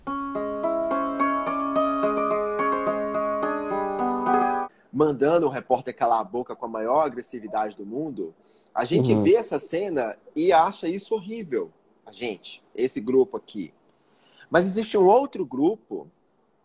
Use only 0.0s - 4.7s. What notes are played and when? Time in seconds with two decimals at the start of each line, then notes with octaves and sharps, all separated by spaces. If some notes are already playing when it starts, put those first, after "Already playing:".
0.07 C#4
0.35 G#3
0.63 E4
0.91 C#4 C5
1.19 C#4 C#5
1.46 C#4 D5
1.75 C#4 D#5
2.03 G#3
2.17 D5
2.31 G#3
2.59 C#4 C#5
2.72 C5
2.87 G#3 C#5
3.14 G#3
3.42 D4 G#4
3.71 G3
3.99 B3
4.26 B3 G4
4.33 G#4
4.41 G4